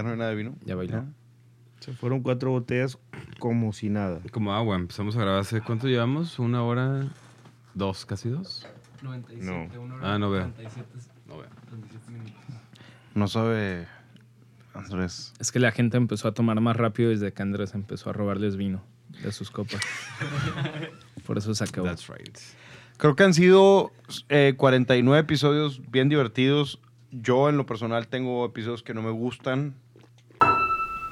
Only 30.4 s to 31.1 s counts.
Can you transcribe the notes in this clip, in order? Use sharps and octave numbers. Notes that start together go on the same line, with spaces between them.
E6